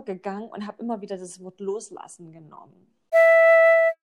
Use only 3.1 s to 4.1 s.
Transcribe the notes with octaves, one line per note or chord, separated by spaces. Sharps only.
E5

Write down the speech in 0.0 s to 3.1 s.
gegangen und habe immer wieder das Wort loslassen genommen.